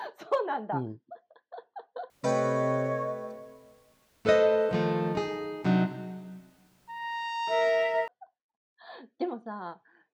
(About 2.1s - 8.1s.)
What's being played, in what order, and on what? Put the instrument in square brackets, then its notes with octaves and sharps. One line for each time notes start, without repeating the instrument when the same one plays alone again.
[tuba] C3 [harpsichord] A3 B4 G5 [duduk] C#5 [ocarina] D#5
[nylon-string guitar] A3 A4 B4 C5 D#5
D#3 F3 A3
D#4 G#4
C3 F#3 D4 D#4
[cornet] A#5
[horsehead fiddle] A#4 [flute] E5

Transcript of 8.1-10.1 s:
でもさ、